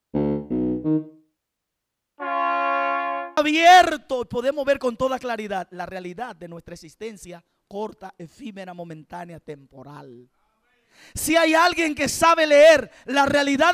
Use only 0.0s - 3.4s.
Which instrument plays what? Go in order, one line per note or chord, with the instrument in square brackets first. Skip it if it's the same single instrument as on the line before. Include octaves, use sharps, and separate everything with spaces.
[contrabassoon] D2
B1
D#3
[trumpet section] C#4 F4 C#5